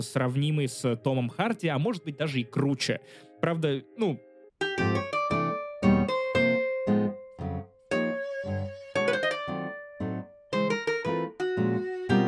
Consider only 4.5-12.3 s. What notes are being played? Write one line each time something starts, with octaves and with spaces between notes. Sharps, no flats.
G4
G#2 F3 A3 C4 G4
C#5
D5
C3 E3 A3 D4 D5
E2 B2 G3 A#3 D#4 C#5
C5
C3 F3 A#3 C5
A2 F3 G#3 B3 D#4
F2 C#3 F#3
F3 A#3 D#4 G4 A#4 C#5
G2 D3 G3
B2 G#3 C#4 F#4 A4 C#5
B4
C5
D#5
D5
D#3 F#3 A3 C4 F4
A2 F#3 A3 C4 D#4
C#3 E3 G#3 C5
A#4
A#4
E3 A3 C4 F4 A#4 B4
F#4
A#2 F3 G#3 C#4
B2 G3 C4 F4 G4 A#4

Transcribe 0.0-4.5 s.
сравнимый с Томом Харди, а может быть даже и круче. Правда, ну,